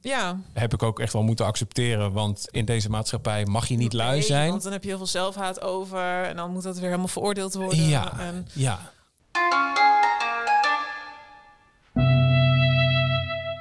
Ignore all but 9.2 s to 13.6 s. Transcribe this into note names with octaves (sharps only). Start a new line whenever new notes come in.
F4
C#4
G#4
A#5
A#3
G#5
D4
F#2 C3 B3 E5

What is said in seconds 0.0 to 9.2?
Ja. Heb ik ook echt wel moeten accepteren. Want in deze maatschappij mag je niet lui Nee, zijn. Want dan heb je heel veel zelfhaat over. En dan moet dat weer helemaal veroordeeld worden. Ja, En, ja.